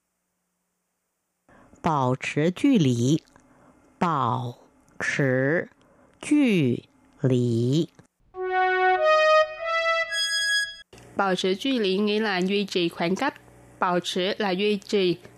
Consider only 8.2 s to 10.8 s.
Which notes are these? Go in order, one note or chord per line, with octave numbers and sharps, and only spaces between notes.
F#4
D#5
E5
G#6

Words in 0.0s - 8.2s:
Bảo trì 距离 Bảo trì 距离，